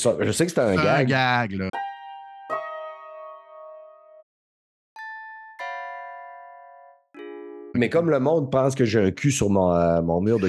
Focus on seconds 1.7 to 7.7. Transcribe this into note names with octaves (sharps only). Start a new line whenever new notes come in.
G5 A#5
D#5 E5 C#6
A5 A6
C#5 F5 F#5 B5 A6 C7
D4 F4 G#4